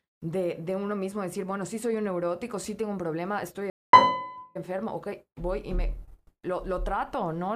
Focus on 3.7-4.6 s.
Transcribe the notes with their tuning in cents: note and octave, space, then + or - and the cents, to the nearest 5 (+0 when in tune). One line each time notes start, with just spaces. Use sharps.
B5 +30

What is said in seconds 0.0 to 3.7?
de, de uno mismo decir, bueno, sí soy un neurótico, sí tengo un problema, estoy